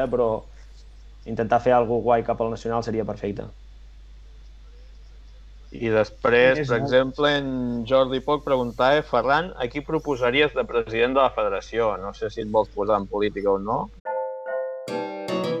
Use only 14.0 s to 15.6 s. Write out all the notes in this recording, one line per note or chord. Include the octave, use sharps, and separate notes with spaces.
C5 D#5 F#5 A5
C5 E5 G5 C6
G3 D#4 G4 B4
F#3 E4 A4 D#5 F#5
E3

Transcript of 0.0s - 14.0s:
però intentar fer alguna guai cap al nacional seria perfecte. I després, És per exemple, en Jordi Poc preguntava, Ferran, a qui proposaries de president de la federació? No sé si et vols posar en política o no.